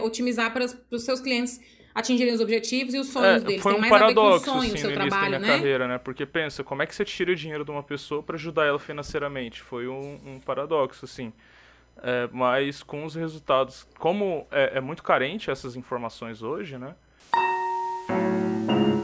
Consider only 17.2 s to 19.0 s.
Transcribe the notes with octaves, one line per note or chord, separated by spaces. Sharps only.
F#4 A#5 E7
B1 A2
C#2 G#2 F7